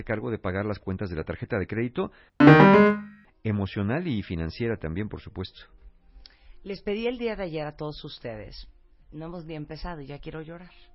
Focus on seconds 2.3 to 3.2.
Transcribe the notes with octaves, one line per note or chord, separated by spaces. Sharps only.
D3
D#3
G3
G#3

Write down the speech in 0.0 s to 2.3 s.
cargo de pagar las cuentas de la tarjeta de crédito,